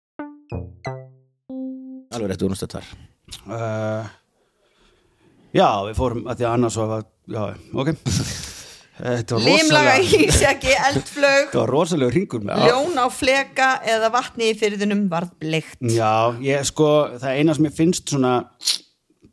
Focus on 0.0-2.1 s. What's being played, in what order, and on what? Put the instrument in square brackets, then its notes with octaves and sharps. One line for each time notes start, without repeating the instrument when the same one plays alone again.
[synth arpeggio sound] D4
F2 A#2 D#7
C3 E5 B6
[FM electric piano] C4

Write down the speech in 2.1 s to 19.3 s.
Alveg rétt, þú náttúrulega þar uh, Já, við fórum að því að annars var Já, ok. Var Limlaga ísjaki, eldflög Þetta var rosalega ringur með Ljón á fleka eða vatni í fyrðunum varð bleikt. Já, ég sko, það eina sem ég finnst svona